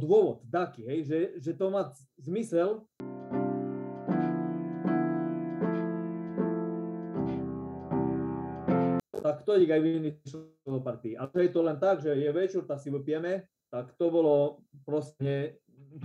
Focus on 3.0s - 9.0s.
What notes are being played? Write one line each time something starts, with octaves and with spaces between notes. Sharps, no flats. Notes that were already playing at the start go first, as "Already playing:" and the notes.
Already playing: C3 G3 D4 F4
C3 G3 D4 F4
D3 F3 B3 E4
D3 F3 B3 E4
F3 A3 E4
F3 A3 E4
E2 C3 G3
E2 C3 G3
C3 F3 C4 F4 A4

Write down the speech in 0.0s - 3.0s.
dôvod taký, hej, že, že to má zmysel,